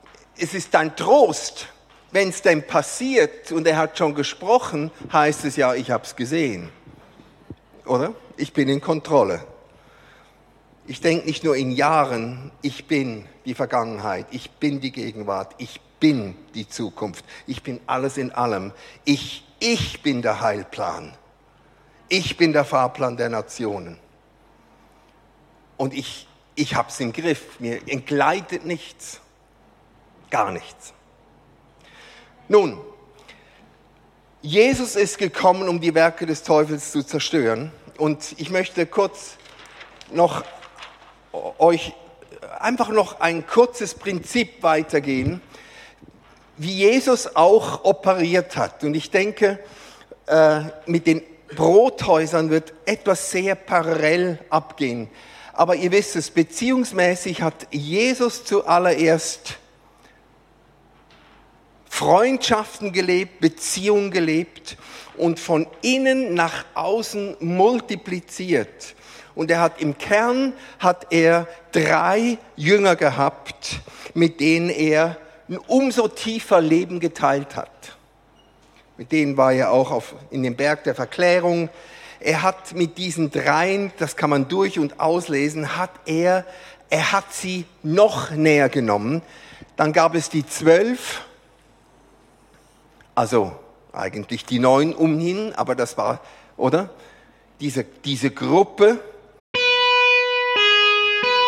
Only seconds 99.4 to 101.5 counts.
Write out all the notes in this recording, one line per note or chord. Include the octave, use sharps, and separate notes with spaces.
B4
G#4
B4